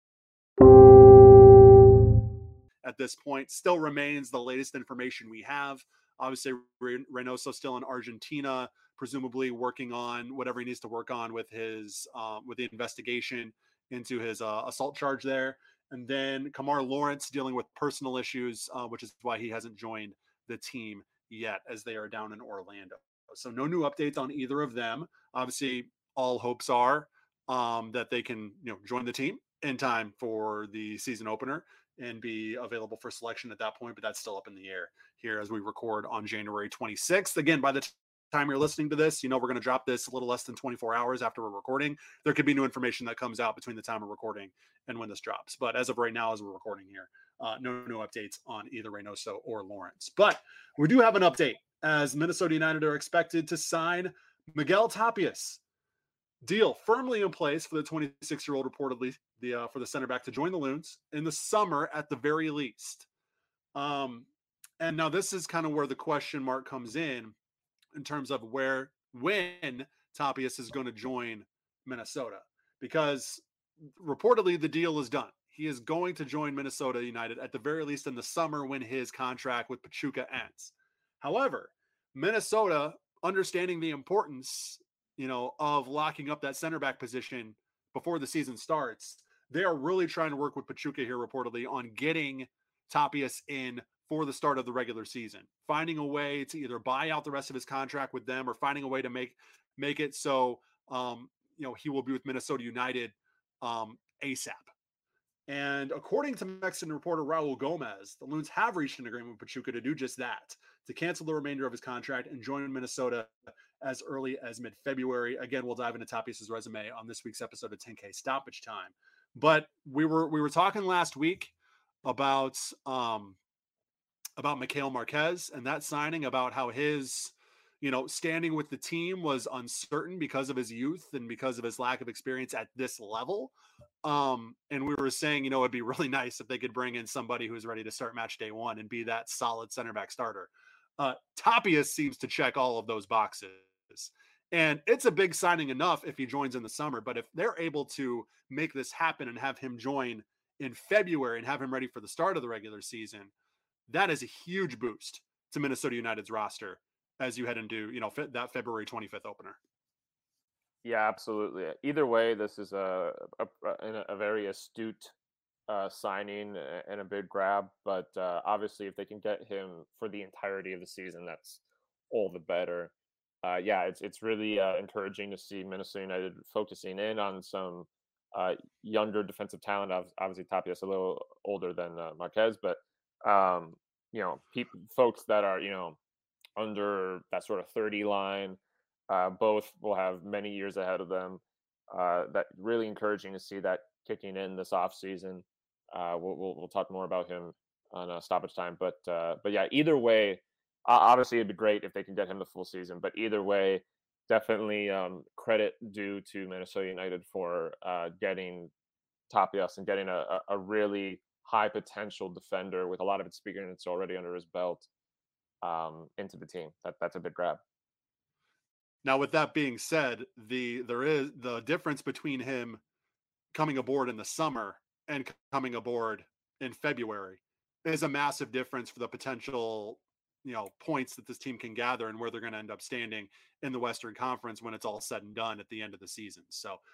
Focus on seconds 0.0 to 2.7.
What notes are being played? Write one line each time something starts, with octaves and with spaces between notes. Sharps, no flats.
E1 A1 C4 G4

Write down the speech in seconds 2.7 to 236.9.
at this point, still remains the latest information we have. Obviously, Reynoso still in Argentina, presumably working on whatever he needs to work on with his um, with the investigation into his uh, assault charge there. And then Kemar Lawrence dealing with personal issues, uh, which is why he hasn't joined the team yet, as they are down in Orlando. So no new updates on either of them. Obviously, all hopes are um, that they can you know join the team in time for the season opener and be available for selection at that point. But that's still up in the air here as we record on January 26th. Again, by the time you're listening to this, you know we're going to drop this a little less than 24 hours after we're recording. There could be new information that comes out between the time of recording and when this drops. But as of right now, as we're recording here, uh, no no updates on either Reynoso or Lawrence. But we do have an update as Minnesota United are expected to sign Miguel Tapias deal firmly in place for the 26 year old reportedly the uh, for the center back to join the loons in the summer at the very least um and now this is kind of where the question mark comes in in terms of where when Tapias is going to join Minnesota because reportedly the deal is done. He is going to join Minnesota United at the very least in the summer when his contract with Pachuca ends. However, Minnesota, understanding the importance, you know, of locking up that center back position before the season starts, they are really trying to work with Pachuca here reportedly on getting Tapias in for the start of the regular season, finding a way to either buy out the rest of his contract with them or finding a way to make make it so um, you know he will be with Minnesota United um, ASAP. And according to Mexican reporter Raul Gomez, the Loons have reached an agreement with Pachuca to do just that, to cancel the remainder of his contract and join Minnesota as early as mid February. Again, we'll dive into Tapias' resume on this week's episode of 10K Stoppage Time. But we were we were talking last week about um, about Mikael Marqués and that signing, about how his, you know, standing with the team was uncertain because of his youth and because of his lack of experience at this level. Um, and we were saying, you know, it'd be really nice if they could bring in somebody who's ready to start match day one and be that solid center back starter. Uh, seems to check all of those boxes. And it's a big signing enough if he joins in the summer. But if they're able to make this happen and have him join in February and have him ready for the start of the regular season, that is a huge boost to Minnesota United's roster as you head into you know that February 25th opener. Yeah, absolutely. Either way, this is a a, a very astute uh, signing and a big grab. But uh, obviously, if they can get him for the entirety of the season, that's all the better. Uh, yeah, it's it's really uh, encouraging to see Minnesota United focusing in on some uh, younger defensive talent. Obviously, Tapias a little older than uh, Marqués, but um, you know, folks that are, you know, under that sort of 30 line, uh, both will have many years ahead of them. Uh, that really encouraging to see that kicking in this off season. We'll, we'll, we'll, talk more about him on stoppage time, but but yeah, either way, obviously it'd be great if they can get him the full season. But either way, definitely um, credit due to Minnesota United for uh, getting Tapias and getting a, a really high potential defender with a lot of experience already under his belt um, into the team. That that's a big grab. Now, with that being said, the there is the difference between him coming aboard in the summer and coming aboard in February is a massive difference for the potential you know points that this team can gather and where they're going to end up standing in the Western Conference when it's all said and done at the end of the season. So